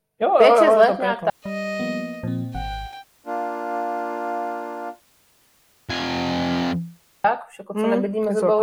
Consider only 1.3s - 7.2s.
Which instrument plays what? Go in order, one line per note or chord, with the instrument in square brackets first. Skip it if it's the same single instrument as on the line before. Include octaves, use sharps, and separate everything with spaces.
[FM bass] G3 [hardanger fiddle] D#5
[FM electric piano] F3 A#3 B3
[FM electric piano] A#2 C4 [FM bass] F3
[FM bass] G#1 [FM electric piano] F#5 [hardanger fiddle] G5
[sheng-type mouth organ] A#3 D4 F4
[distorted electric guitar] F2 G#5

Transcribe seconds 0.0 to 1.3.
Jo, pět, jo, šest jo, let to nějak pěkno.